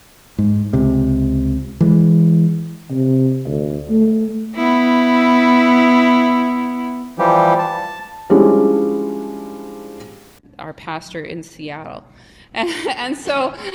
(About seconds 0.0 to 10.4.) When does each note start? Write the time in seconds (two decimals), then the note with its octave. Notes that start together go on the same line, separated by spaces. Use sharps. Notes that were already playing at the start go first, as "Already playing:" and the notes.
0.38 G#2
0.73 C#2 C3
1.81 E3 G#3
2.91 C3
3.46 D2
3.90 A3
4.56 B3 E4
7.19 E3 F3 G3 G4
7.59 A5
8.30 F3 G3 G#3 C#4 D4 E4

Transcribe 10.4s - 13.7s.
our pastor in Seattle. And, and so